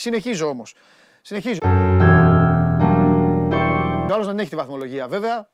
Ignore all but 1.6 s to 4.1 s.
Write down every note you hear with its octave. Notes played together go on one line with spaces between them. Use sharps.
F#2 A4
E1 G4 E6 F6 G#6
F#3 G3 A#3 D4
E4 G4 C5 D5 C#6